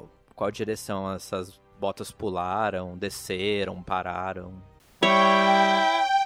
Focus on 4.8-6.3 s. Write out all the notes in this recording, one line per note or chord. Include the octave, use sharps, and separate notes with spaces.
G3 E4 C#5 G5